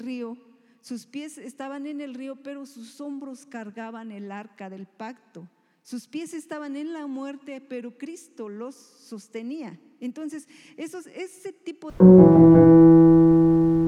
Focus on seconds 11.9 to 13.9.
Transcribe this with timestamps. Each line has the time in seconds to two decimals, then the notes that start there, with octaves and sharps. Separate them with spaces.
12.00 F#3
12.18 E3
12.35 E3
12.54 E3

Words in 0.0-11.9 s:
río, sus pies estaban en el río, pero sus hombros cargaban el arca del pacto. Sus pies estaban en la muerte, pero Cristo los sostenía. Entonces, esos, ese tipo